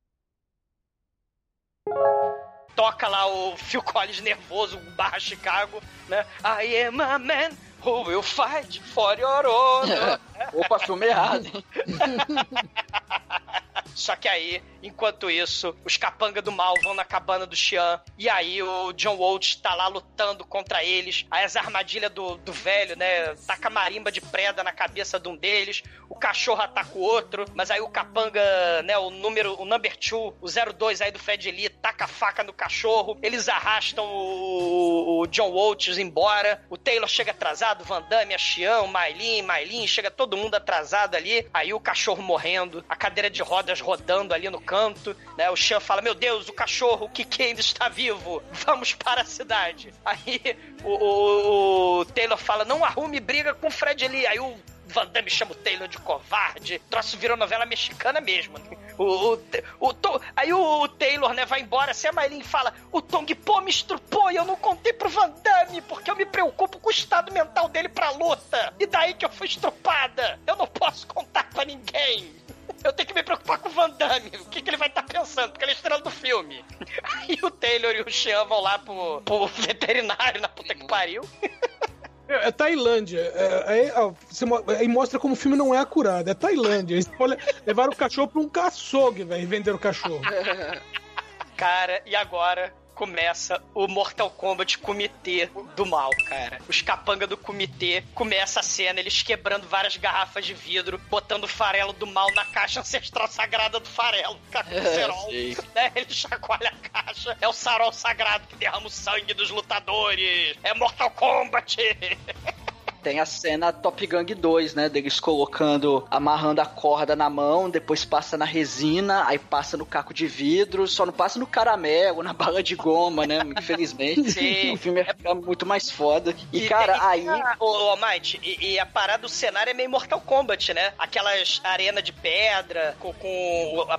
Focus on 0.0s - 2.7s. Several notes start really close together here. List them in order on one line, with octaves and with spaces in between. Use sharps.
G#4 F5 C#5 E5 G#5